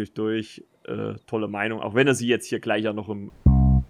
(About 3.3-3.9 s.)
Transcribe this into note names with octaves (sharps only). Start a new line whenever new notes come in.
C2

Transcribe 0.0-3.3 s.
euch durch. Äh, tolle Meinung. Auch wenn er sie jetzt hier gleich ja noch im,